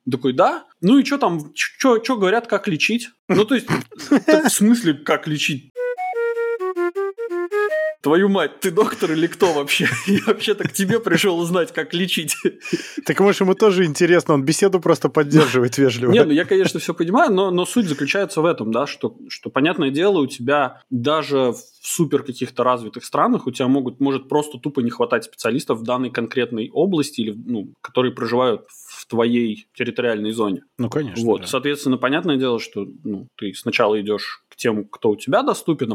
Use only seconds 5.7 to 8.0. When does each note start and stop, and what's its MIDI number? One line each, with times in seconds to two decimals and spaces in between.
5.76 5.92 71
5.97 6.12 78
6.14 6.34 70
6.35 6.55 70
6.59 6.71 66
6.76 6.88 65
6.96 7.09 67
7.18 7.26 70
7.29 7.45 65
7.51 7.68 68
7.70 7.87 75